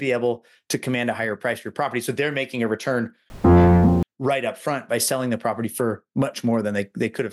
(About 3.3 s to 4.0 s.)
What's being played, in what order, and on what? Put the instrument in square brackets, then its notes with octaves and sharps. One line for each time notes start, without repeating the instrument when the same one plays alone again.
[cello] F2 [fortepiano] A#2 F3 C4
[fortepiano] A#2 F3 C4